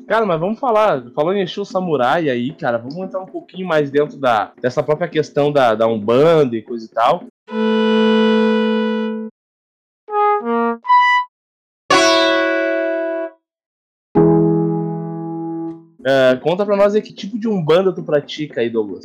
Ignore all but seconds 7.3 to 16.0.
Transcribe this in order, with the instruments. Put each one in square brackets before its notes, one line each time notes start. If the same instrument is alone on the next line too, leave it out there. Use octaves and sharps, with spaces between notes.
[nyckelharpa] A3 B4
[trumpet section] G#4
A#3
B5
[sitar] E4 F#4 C#5
[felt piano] E3 G#3